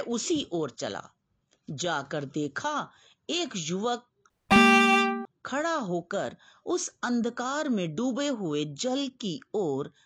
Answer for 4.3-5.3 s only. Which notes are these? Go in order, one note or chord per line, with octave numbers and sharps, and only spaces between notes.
G#3 A#3 G4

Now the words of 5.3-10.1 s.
खड़ा होकर उस अंधकार में डूबे हुए जल की ओर